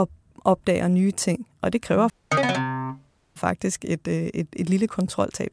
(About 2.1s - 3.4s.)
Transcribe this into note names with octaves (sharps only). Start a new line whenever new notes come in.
D#3
C#4
B3
F#3
C3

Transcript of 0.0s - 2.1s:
Opdager nye ting. Og det kræver mm.